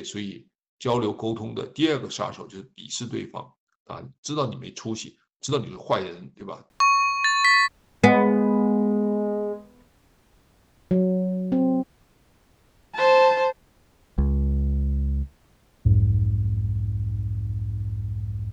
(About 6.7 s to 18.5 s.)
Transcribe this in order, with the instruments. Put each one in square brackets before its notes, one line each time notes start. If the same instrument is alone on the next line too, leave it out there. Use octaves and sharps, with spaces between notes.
[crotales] C#6
A6
B6
[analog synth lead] G#3 [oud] B3
[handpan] F#3
C4
[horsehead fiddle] C5 A5
[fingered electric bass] C#2
[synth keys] B1 F2 G#2